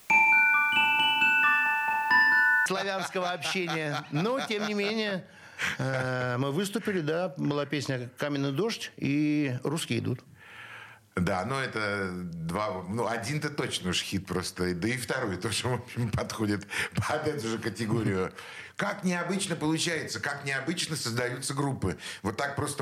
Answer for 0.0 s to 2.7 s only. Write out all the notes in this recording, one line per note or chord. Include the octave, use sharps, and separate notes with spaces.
A5 D7
F#6
D6
F#7
A5 E7
A5 F#7
F#6 E7
D6 A6
A5
A5
B5 A6
F#6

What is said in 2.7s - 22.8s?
славянского общения. Но, тем не менее, э, мы выступили, да, была песня «Каменный дождь» и «Русские идут». Да, но это два... Ну, один-то точно уж хит просто. Да и второй тоже, в общем, подходит под эту же категорию. Как необычно получается, как необычно создаются группы. Вот так просто